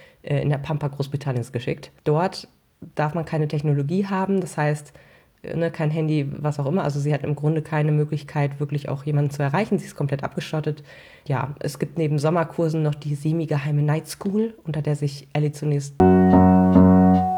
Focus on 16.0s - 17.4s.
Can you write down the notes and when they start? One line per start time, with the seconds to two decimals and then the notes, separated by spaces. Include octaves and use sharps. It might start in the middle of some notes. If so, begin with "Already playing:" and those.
Already playing: F#2 F#3 F#4
16.33 F#2
16.75 F#2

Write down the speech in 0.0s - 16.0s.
äh, in der Pampa Großbritanniens geschickt. Dort darf man keine Technologie haben, das heißt, ne, kein Handy, was auch immer. Also sie hat im Grunde keine Möglichkeit, wirklich auch jemanden zu erreichen. Sie ist komplett abgeschottet. Ja, es gibt neben Sommerkursen noch die semi-geheime Night School, unter der sich Ellie zunächst